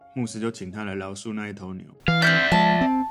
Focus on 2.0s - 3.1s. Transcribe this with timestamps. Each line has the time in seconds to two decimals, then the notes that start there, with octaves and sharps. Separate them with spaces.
2.08 E3 F5
2.22 C4 D5 E5 F6 G6
2.52 F3 G#3 A5
2.81 C4